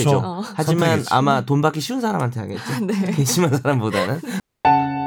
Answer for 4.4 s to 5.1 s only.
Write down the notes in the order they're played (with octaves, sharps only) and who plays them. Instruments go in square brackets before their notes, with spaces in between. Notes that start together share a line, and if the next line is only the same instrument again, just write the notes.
[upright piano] C#3 F#5 A5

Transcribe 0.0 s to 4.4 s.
되죠. 어. 하지만. 아마 돈 받기 쉬운 사람한테 하겠죠. 네. 괘씸한 사람보다는.